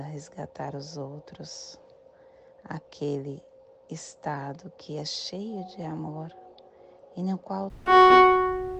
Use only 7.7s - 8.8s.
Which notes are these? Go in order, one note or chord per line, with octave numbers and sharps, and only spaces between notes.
F#4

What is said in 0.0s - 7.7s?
a resgatar os outros, aquele estado que é cheio de amor e no qual